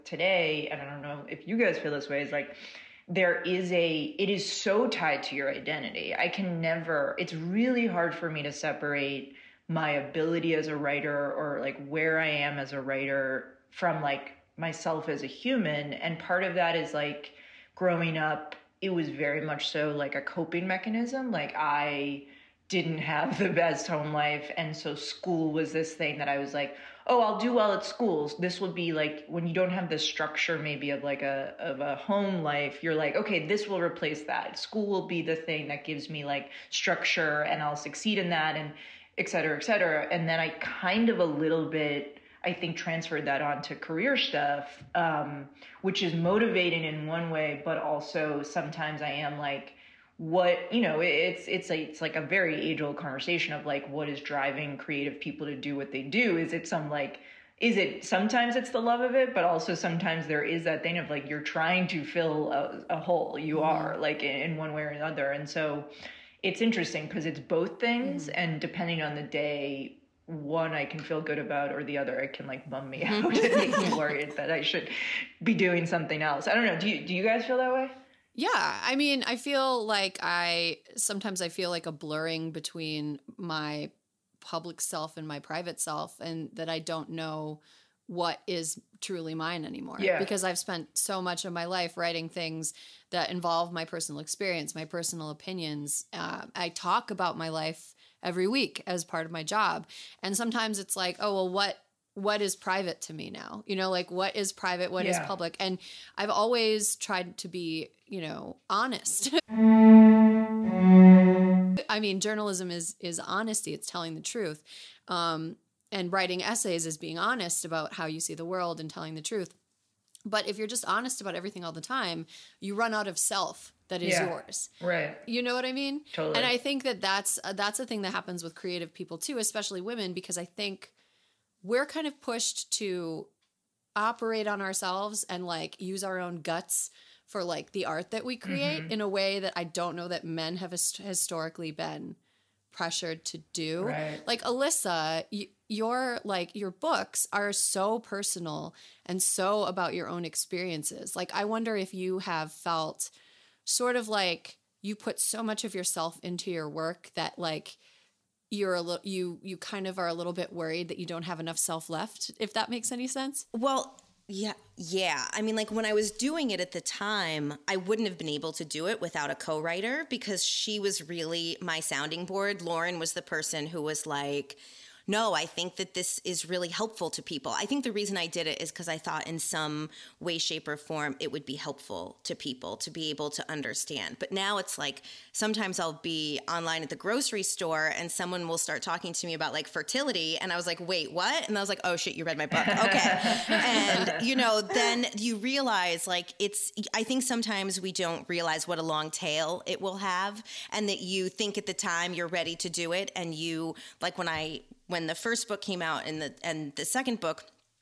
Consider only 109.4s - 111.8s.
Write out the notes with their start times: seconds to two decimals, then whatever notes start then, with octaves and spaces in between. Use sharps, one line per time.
109.53 A3
110.66 F#3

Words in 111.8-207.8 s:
I mean journalism is is honesty. It's telling the truth. Um, and writing essays is being honest about how you see the world and telling the truth. But if you're just honest about everything all the time you run out of self that is yeah, yours. Right. You know what i mean? Totally. And i think that that's uh, that's a thing that happens with creative people too especially women because i think we're kind of pushed to operate on ourselves and like use our own guts for like the art that we create mm-hmm. in a way that I don't know that men have historically been pressured to do. Right. Like Alyssa, y- your like your books are so personal and so about your own experiences. Like I wonder if you have felt sort of like you put so much of yourself into your work that like you're a little you you kind of are a little bit worried that you don't have enough self left if that makes any sense? Well yeah yeah. I mean like when i was doing it at the time i wouldn't have been able to do it without a co-writer because she was really my sounding board. Lauren was the person who was like no, I think that this is really helpful to people. I think the reason I did it is because I thought in some way, shape, or form it would be helpful to people to be able to understand. But now it's like sometimes I'll be online at the grocery store and someone will start talking to me about like fertility. And I was like, wait, what? And I was like, oh shit, you read my book. Okay. and, you know, then you realize like it's, I think sometimes we don't realize what a long tail it will have and that you think at the time you're ready to do it. And you, like when I, when the first book came out and the and the second book